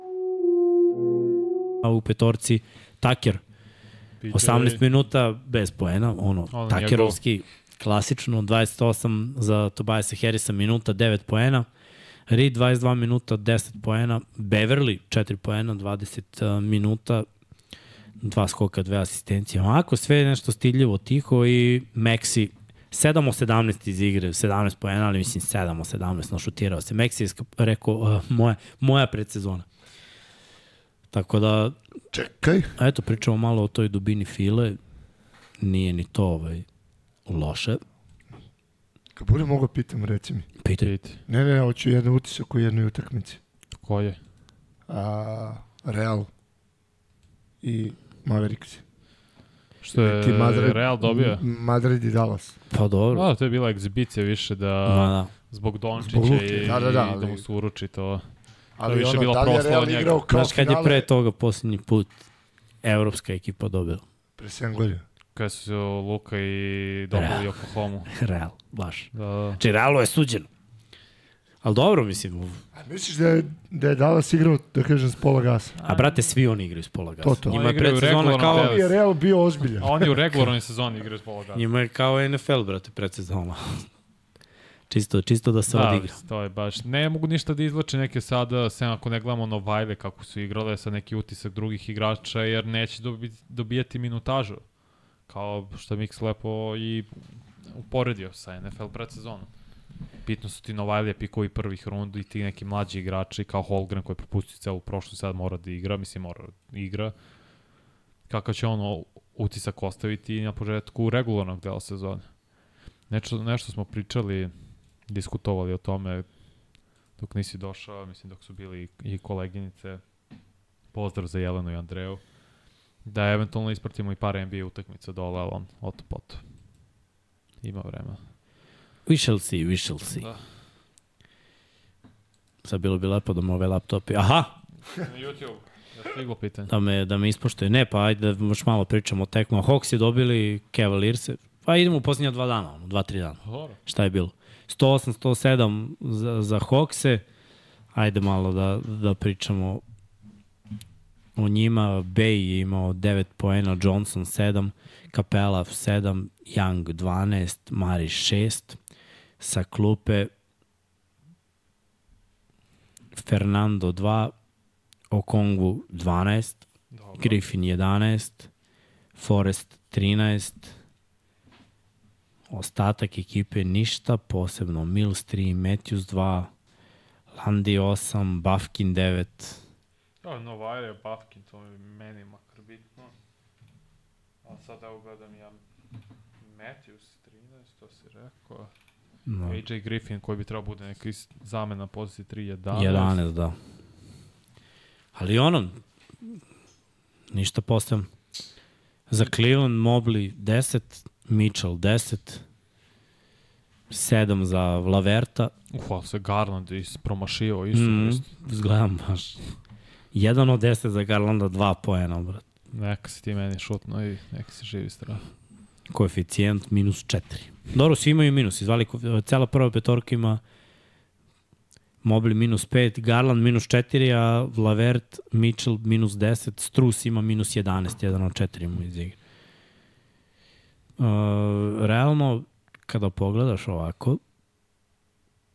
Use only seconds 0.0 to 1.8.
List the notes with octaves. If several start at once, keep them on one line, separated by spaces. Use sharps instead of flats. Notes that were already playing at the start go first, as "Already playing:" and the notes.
Already playing: F#4
F4
B2 G#3 B3 F4
F#4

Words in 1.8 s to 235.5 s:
A u petorci, Tucker, 18 minuta bez poena, ono, Ono, takerovski, klasično, 28 za Tobiasa Harrisa minuta, 9 poena, Reed 22 minuta, 10 poena, Beverly 4 poena, 20 uh, minuta, dva skoka, dve asistencije. Ovako sve je nešto stiljivo, tiho i Maxi 7 od 17 iz igre, 17 poena, ali mislim 7 od 17 našutirao se. Maxi je rekao, uh, moja, moja predsezona. Tako da, Čekaj. eto, pričamo malo o toj dubini file. Nije ni to ovaj, loše. Kad budem mogo pitam, reci mi. Pitaj. Vidite, Ne, ne, hoću jedan utisak u jednoj utakmici. ko je? A, Real i Mavericks. Što je Ti Madrid, Real dobio? Madrid i Dallas. Pa dobro. Da, to je bila egzibicija više da Ma, da. zbog Dončića i, da, da, da, i da mu se uruči to. Ali više ono, bilo da li je Real njega. igrao kao Znaš kad je pre toga posljednji put evropska ekipa dobila? Pre 7 godina. Kada su Luka i dobili Oklahoma. Real, baš. Da, da. Znači, Realu je suđeno. Ali dobro, mislim. A misliš da je, da je Dallas igrao, da kažem, s pola gasa? A brate, svi oni igraju s pola gasa. To, to. Njima Oni je igraju predsezona kao... Ali je Real bio ozbiljan. A oni u regularnoj sezoni igraju s pola gasa. Njima je kao NFL, brate, predsezona. čisto, čisto da se Da, odigra. to je baš. Ne mogu ništa da izlače neke sada, sem ako ne gledamo Novajle kako su igrale sa neki utisak drugih igrača, jer neće dobi, dobijati minutažu. Kao što Mix lepo i uporedio sa NFL predsezonom. Bitno su ti Novajlije pikovi prvih rundu i ti neki mlađi igrači kao Holgren koji je propustio celu prošlu sad mora da igra, mislim mora da igra. Kakav će ono utisak ostaviti na početku regularnog dela sezone. Nešto, nešto smo pričali diskutovali o tome dok nisi došao, mislim dok su bili i koleginice. Pozdrav za Jelenu i Andreju. Da eventualno ispratimo i par NBA utakmica dole, ali on oto poto. Ima vremena. We shall see, we shall see. Da. Sad bilo bi lepo da mu ove laptopi... Aha! Na YouTube. Da stiglo pitanje. Da me, da me ispoštuje. Ne, pa ajde da još malo pričamo o tekmu. Hawks je dobili Cavaliers. Pa idemo u posljednja dva dana, ono, dva, tri dana. Dobro. Šta je bilo? 108, 107 za, za Hawkse. Ajde malo da, da pričamo o njima. Bay je imao 9 poena, Johnson 7, Capela 7, Young 12, Maris 6. Sa klupe Fernando 2, Okongu 12, Dobro. Griffin 11, Forest 13, ostatak ekipe ništa, posebno Mills 3, Matthews 2, Landi 8, Bafkin 9, Ja, Novajle, Bafkin, to je meni makar bitno. A sad evo gledam ja Matthews 13, to si rekao. No, AJ Griffin koji bi trebao bude neki zamen na poziciji 3 11. 11, da. Ali ono, ništa posebno. Za Cleveland Mobley 10, Mitchell 10, 7 za Vlaverta, Uf, ali se Garland ispromašio isto. Mm, isto. izgledam baš. Jedan od 10 za Garlanda, dva poena, brat. Neka si ti meni šutno i neka si živi strah koeficijent minus 4. Dobro, svi imaju minus, izvali cela prva petorka ima Mobley minus 5, Garland minus 4, a Vlavert, Mitchell minus 10, Strus ima minus 11, jedan od 4 mu iz igre. Uh, realno, kada pogledaš ovako,